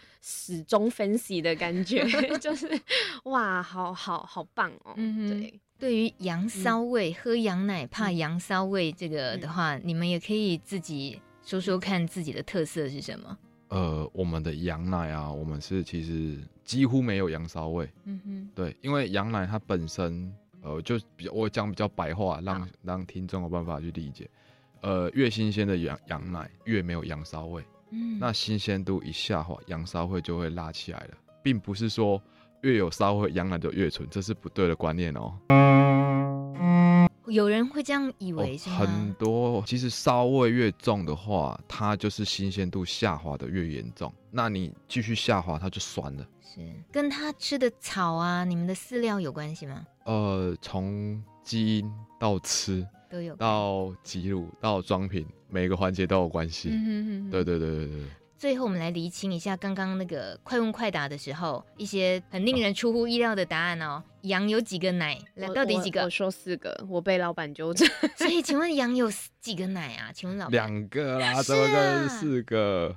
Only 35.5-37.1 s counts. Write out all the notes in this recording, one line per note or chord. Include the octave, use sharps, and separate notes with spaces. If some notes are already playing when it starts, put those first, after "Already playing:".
Already playing: C#3
F3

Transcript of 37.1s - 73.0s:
有人会这样以为是吗？很多，其实骚味越重的话，它就是新鲜度下滑的越严重。那你继续下滑，它就酸了。是跟它吃的草啊，你们的饲料有关系吗？呃，从基因到吃都有，到挤乳到装瓶，每个环节都有关系。嗯哼哼哼。对对对对对。最后，我们来厘清一下刚刚那个快问快答的时候，一些很令人出乎意料的答案哦。羊有几个奶？来，到底几个？我，我说四个，我被老板纠正。所以，请问羊有几个奶啊？请问老板？两个啦，怎么可能四个？